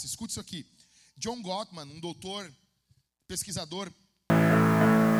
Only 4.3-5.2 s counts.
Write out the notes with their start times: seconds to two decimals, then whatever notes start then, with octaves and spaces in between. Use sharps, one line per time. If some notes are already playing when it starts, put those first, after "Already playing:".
Already playing: A1 A2 E3
4.51 A2
4.81 A2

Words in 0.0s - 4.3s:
Escute isso aqui. John Gottman, um doutor, pesquisador,